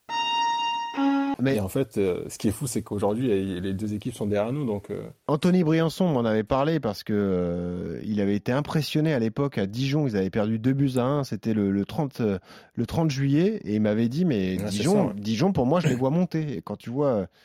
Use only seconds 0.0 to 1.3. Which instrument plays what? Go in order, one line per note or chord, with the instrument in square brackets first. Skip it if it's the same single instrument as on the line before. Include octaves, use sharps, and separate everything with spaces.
[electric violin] A#5
C#4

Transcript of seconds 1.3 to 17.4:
Mais... Et en fait, euh, ce qui est fou, c'est qu'aujourd'hui, les deux équipes sont derrière nous. Donc, euh... Anthony Briançon m'en avait parlé parce que euh, il avait été impressionné à l'époque à Dijon. Ils avaient perdu 2 buts à 1. C'était le, le, 30, le 30 juillet. Et il m'avait dit, mais Dijon, Dijon, pour moi, je les vois monter. Et quand tu vois